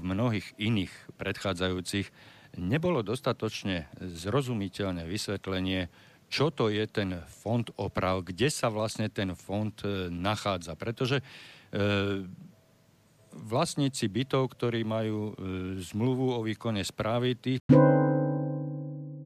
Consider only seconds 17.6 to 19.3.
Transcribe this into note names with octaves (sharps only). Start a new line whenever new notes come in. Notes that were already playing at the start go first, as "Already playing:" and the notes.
D3 C4 C#4 D#4 B4 C5